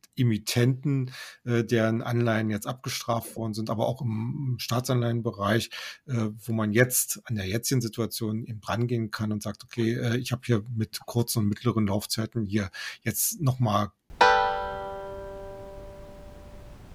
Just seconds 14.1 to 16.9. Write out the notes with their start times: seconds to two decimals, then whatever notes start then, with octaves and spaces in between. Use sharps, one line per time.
14.21 G3 G4 A4 B4